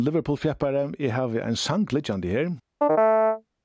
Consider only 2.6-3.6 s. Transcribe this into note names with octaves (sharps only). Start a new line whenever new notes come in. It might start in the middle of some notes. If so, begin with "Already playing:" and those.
D4
D#3
A3